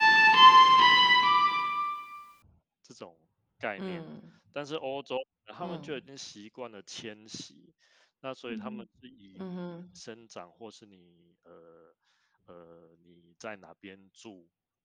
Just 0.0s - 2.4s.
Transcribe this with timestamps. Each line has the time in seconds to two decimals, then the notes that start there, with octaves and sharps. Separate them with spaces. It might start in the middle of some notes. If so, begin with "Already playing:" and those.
Already playing: A5
0.35 C6
0.81 B5
1.25 D6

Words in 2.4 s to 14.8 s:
这种概念，嗯。但是欧洲他们就已嗯。经习惯了迁徙，那所以他们是以生长或是你呃呃你在哪边住